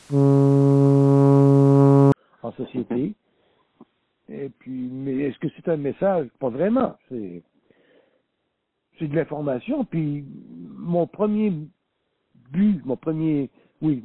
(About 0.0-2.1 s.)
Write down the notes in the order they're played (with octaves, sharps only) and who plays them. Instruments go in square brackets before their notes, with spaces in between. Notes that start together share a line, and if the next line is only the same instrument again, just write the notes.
[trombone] C#3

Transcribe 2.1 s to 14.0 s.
en société. Et puis, mais est-ce que c'est un message? Pas vraiment. C'est c'est de l'information. Puis mon premier but, mon premier, oui,